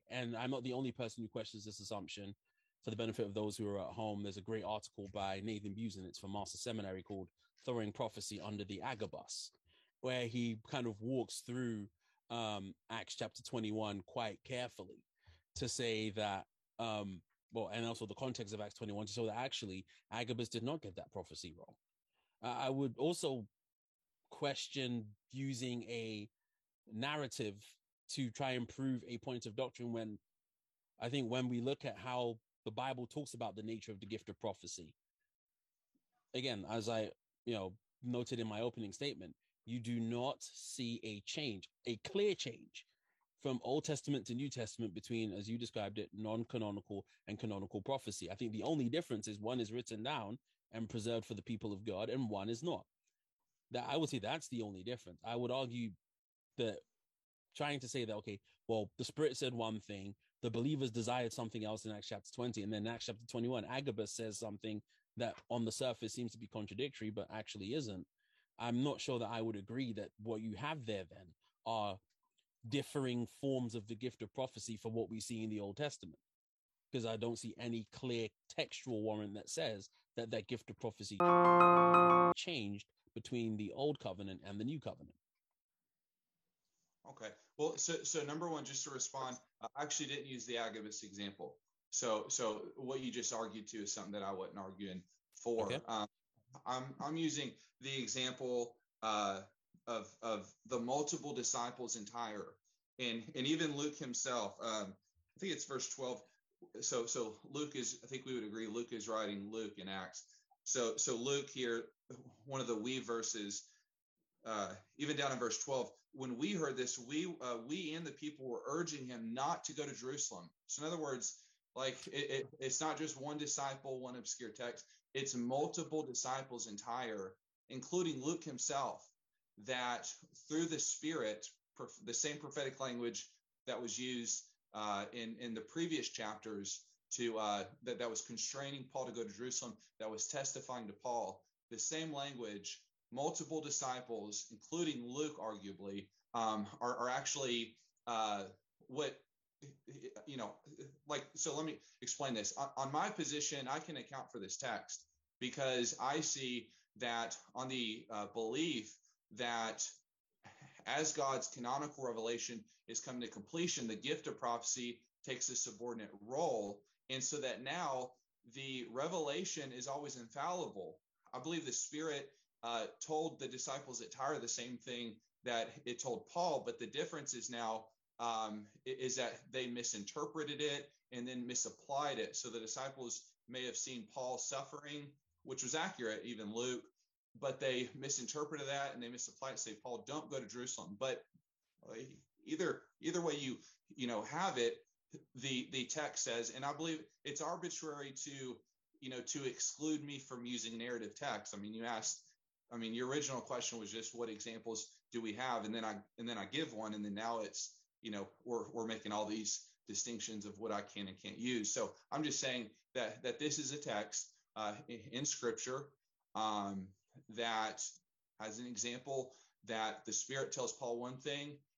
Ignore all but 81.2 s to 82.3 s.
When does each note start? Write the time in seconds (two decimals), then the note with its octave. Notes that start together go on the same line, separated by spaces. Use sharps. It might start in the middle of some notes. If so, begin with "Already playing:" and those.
Already playing: F3 D#6
81.29 C#6
81.45 C6
81.60 D#6
81.77 C#6
81.94 D#6
82.10 C#6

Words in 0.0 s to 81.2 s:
And I'm not the only person who questions this assumption. For the benefit of those who are at home, there's a great article by Nathan Busenitz. It's from Master Seminary called Throwing Prophecy Under the Agabus, where he kind of walks through um, Acts chapter 21 quite carefully to say that, um, well, and also the context of Acts 21 to show that actually Agabus did not get that prophecy wrong. Uh, I would also question using a narrative to try and prove a point of doctrine when I think when we look at how the Bible talks about the nature of the gift of prophecy, again, as I, you know, noted in my opening statement, you do not see a change, a clear change from Old Testament to New Testament between, as you described it, non canonical and canonical prophecy. I think the only difference is one is written down and preserved for the people of God, and one is not. That I would say that's the only difference. I would argue that trying to say that okay, well, the Spirit said one thing, the believers desired something else in Acts chapter 20, and then Acts chapter 21, Agabus says something that on the surface seems to be contradictory, but actually isn't. I'm not sure that I would agree that what you have there then are differing forms of the gift of prophecy for what we see in the Old Testament. Because I don't see any clear textual warrant that says that that gift of prophecy